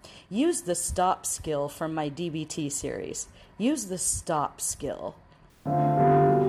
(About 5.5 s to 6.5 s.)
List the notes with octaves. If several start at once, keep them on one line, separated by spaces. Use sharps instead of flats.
D3 A3 C4 F4
D3 G3 B3 F4
B2 G3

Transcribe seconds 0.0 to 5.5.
Use the stop skill from my DBT series. Use the stop skill.